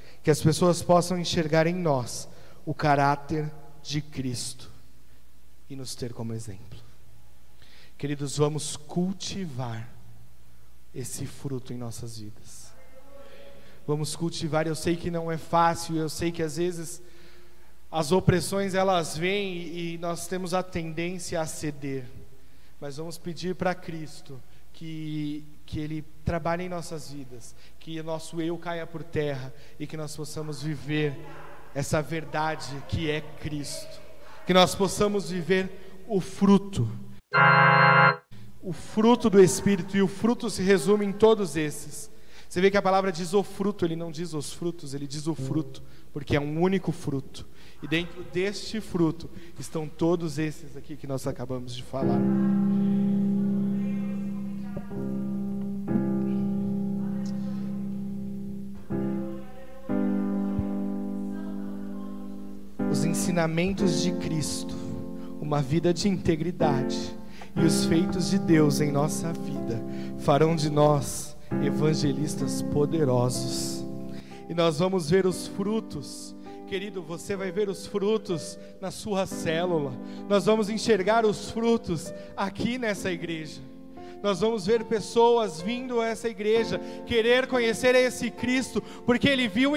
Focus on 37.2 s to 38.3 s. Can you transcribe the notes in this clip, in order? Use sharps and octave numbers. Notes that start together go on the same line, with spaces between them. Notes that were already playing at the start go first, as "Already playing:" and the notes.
C#3 E3 C5 F6